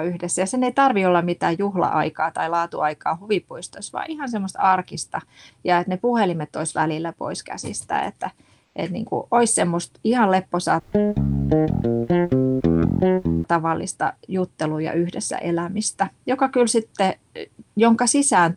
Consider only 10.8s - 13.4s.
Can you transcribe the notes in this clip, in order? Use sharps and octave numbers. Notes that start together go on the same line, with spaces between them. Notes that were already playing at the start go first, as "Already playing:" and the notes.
G#3
C#2
D#3
E1
A#2
F3
C3
E2
F1
F#3
E2